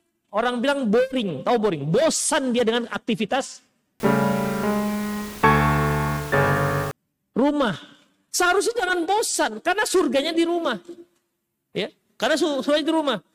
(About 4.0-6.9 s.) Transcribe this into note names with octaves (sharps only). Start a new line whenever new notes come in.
C#3 G3 A3
G#3
D2 A4 A5 C#6 G#6 C#7
G1 C#3 C#4 A6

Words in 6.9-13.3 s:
rumah. Seharusnya jangan bosan karena surganya di rumah. Karena surganya di rumah.